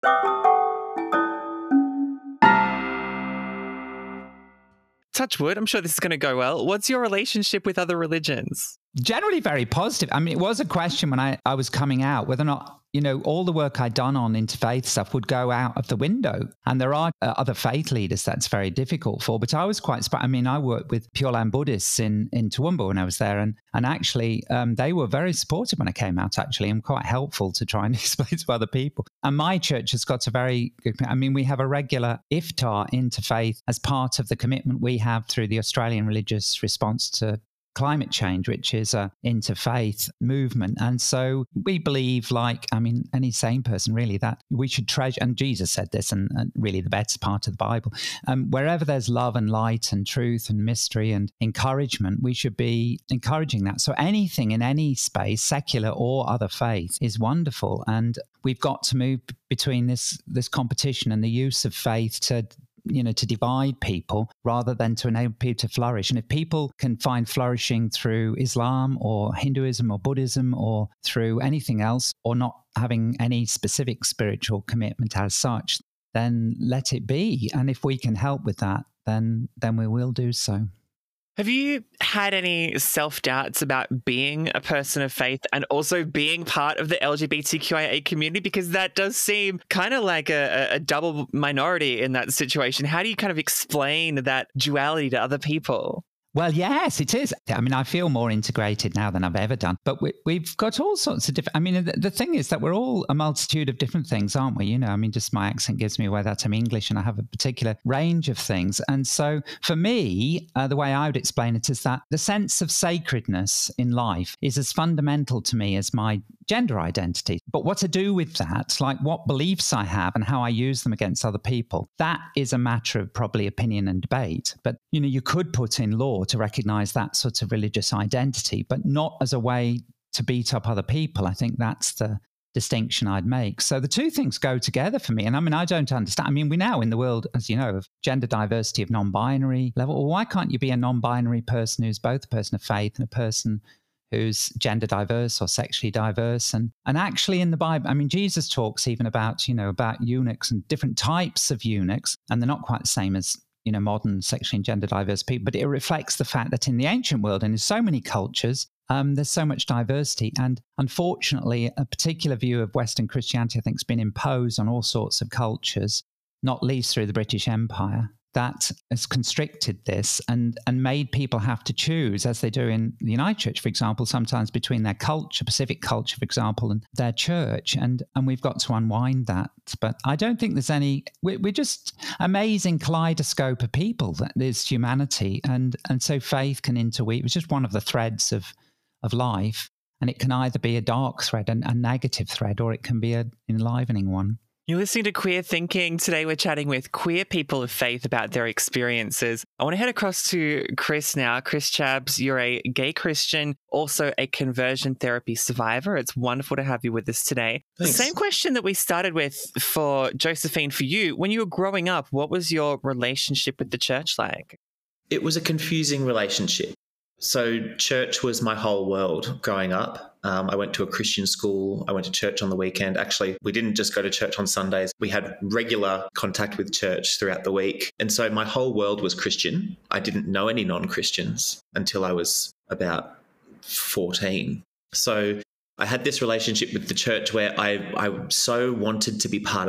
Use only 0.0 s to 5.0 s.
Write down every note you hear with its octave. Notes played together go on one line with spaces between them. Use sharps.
B4 C#5 E5 G5 D6 D#6
G4 A5 D#6
A4 F#5 G5 C#6
E4 G#5
E4 C#5 D5 A5 D#6
C#4
C2 C3 A5 A#5 F6 A#6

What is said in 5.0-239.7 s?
Touch wood, I'm sure this is going to go well. What's your relationship with other religions? Generally, very positive. I mean, it was a question when I, I was coming out whether or not you know, all the work I'd done on interfaith stuff would go out of the window. And there are uh, other faith leaders that's very difficult for. But I was quite, I mean, I worked with Pure Land Buddhists in, in Toowoomba when I was there. And, and actually, um, they were very supportive when I came out, actually, and quite helpful to try and explain to other people. And my church has got a very good, I mean, we have a regular iftar interfaith as part of the commitment we have through the Australian religious response to climate change, which is a interfaith movement. And so we believe, like, I mean, any sane person really, that we should treasure, and Jesus said this, and, and really the best part of the Bible, um, wherever there's love and light and truth and mystery and encouragement, we should be encouraging that. So anything in any space, secular or other faith, is wonderful. And we've got to move between this this competition and the use of faith to you know, to divide people rather than to enable people to flourish. And if people can find flourishing through Islam or Hinduism or Buddhism or through anything else, or not having any specific spiritual commitment as such, then let it be. And if we can help with that, then then we will do so. Have you had any self doubts about being a person of faith and also being part of the LGBTQIA community? Because that does seem kind of like a, a, double minority in that situation. How do you kind of explain that duality to other people? Well, yes, it is. I mean, I feel more integrated now than I've ever done. But we, have got all sorts of different. I mean, the, the, thing is that we're all a multitude of different things, aren't we? You know, I mean, just my accent gives me away that I'm English and I have a particular range of things. And so for me, uh, the way I would explain it is that the sense of sacredness in life is as fundamental to me as my gender identity. But what to do with that, like what beliefs I have and how I use them against other people, that is a matter of probably opinion and debate. But, you know, you could put in law to recognize that sort of religious identity, but not as a way to beat up other people. I think that's the distinction I'd make. So the two things go together for me. And I mean, I don't understand. I mean, we're now in the world, as you know, of gender diversity of non binary level. Well, why can't you be a non binary person who's both a person of faith and a person who's gender diverse or sexually diverse and and actually in the bible i mean jesus talks even about you know about eunuchs and different types of eunuchs and they're not quite the same as you know modern sexually and gender diverse people but it reflects the fact that in the ancient world and in so many cultures um, there's so much diversity. And unfortunately a particular view of western christianity i think has been imposed on all sorts of cultures not least through the british empire that has constricted this and, and made people have to choose, as they do in the Uniting Church, for example, sometimes between their culture, Pacific culture, for example, and their church. And, and we've got to unwind that. But I don't think there's any, we're, we're just amazing kaleidoscope of people that there's humanity. And, and so faith can interweave. It's just one of the threads of, of life. And it can either be a dark thread, a, a negative thread, or it can be an enlivening one. You're listening to Queer Thinking. Today we're chatting with queer people of faith about their experiences. I want to head across to Chris now. Chris Csabs, you're a gay Christian, also a conversion therapy survivor. It's wonderful to have you with us today. Thanks. The same question that we started with for Josephine for you. When you were growing up, what was your relationship with the church like? It was a confusing relationship. So, church was my whole world growing up. Um, I went to a Christian school. I went to church on the weekend. Actually, we didn't just go to church on Sundays. We had regular contact with church throughout the week. And so my whole world was Christian. I didn't know any non Christians until I was about 14. So I had this relationship with the church where I, I so wanted to be part